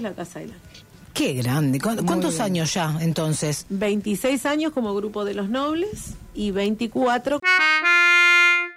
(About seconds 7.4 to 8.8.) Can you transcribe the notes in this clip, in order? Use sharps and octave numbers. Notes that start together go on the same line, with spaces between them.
F#4
D#4
F4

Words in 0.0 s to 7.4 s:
la Casa del Ángel. Qué grande. ¿Cu- Muy ¿Cuántos años ya, entonces? 26 años como Grupo de los Nobles y 24